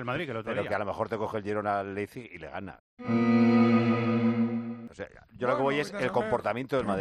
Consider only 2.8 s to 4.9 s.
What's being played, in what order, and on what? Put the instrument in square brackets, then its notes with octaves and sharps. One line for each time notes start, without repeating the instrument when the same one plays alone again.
[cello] A#2 B3